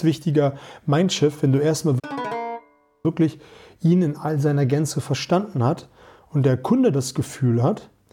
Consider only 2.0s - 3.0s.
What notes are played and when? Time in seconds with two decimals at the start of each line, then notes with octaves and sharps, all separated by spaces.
2.04 D4
2.11 C#4
2.17 B3
2.24 G#3
2.31 A#3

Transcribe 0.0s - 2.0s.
wichtiger Mindshift, wenn du erstmal